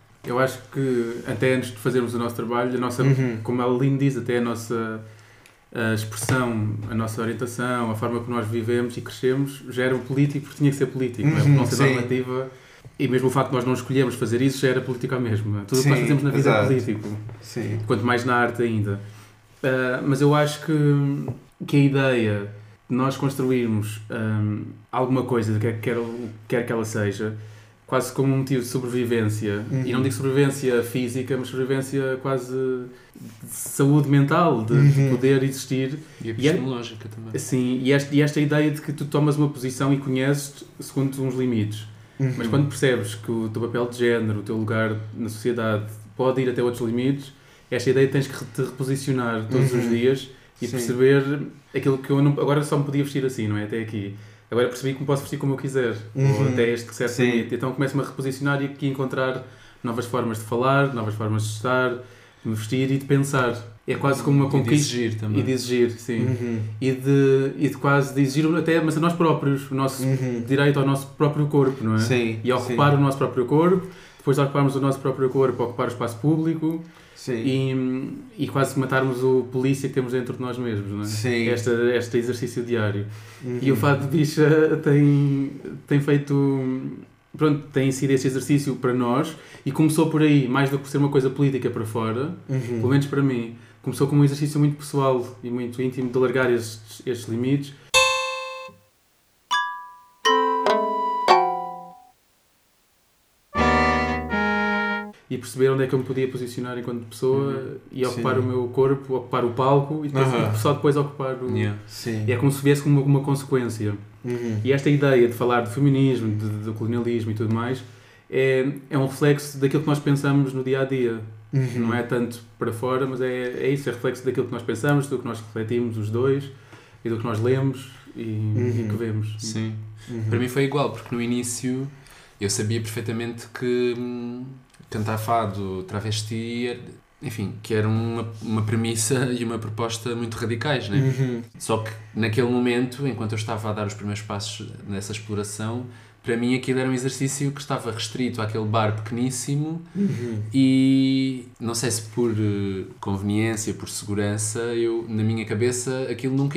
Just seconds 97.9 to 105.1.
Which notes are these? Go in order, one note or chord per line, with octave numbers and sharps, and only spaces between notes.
C5 A5 C#6
B5 D6 G#6
C4 A4 B5 C6 A#6
G#3 A3 B5
F3 F#4 F#5 G5 A5
D#2 B3 D5
G#3 A#4